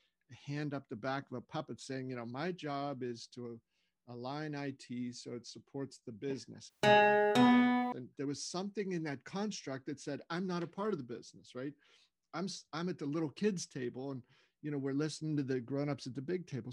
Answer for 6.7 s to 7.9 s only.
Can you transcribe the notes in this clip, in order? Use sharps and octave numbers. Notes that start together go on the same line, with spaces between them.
G#3
B3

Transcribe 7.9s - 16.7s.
And there was something in that construct that said, I'm not a part of the business, right? I'm I'm at the little kids table and you know we're listening to the grown-ups at the big table.